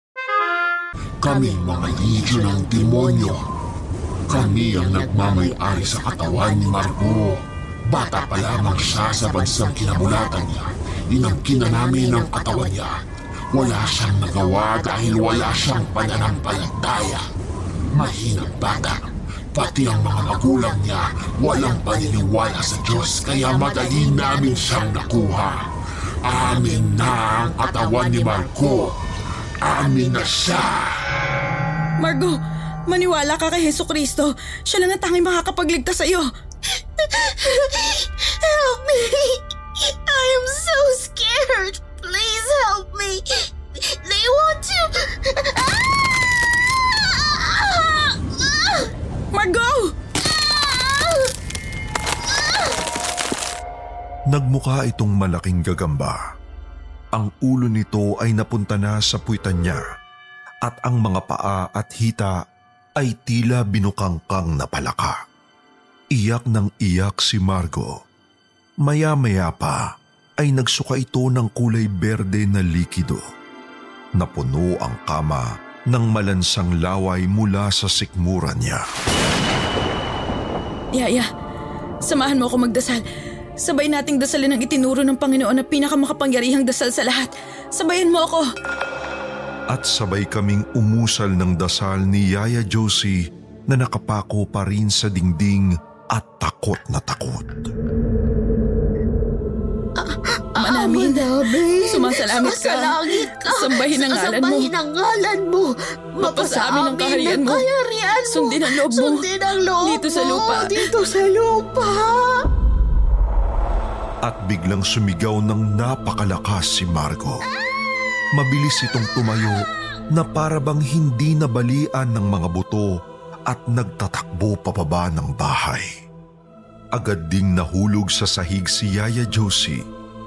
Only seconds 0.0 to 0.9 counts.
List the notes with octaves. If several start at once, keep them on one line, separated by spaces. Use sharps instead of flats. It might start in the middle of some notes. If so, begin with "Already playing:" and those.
C5
G#4
F4